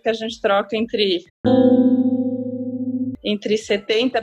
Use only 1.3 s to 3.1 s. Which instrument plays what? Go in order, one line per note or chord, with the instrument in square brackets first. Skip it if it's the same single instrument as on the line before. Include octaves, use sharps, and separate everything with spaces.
[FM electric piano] A2 B3 C4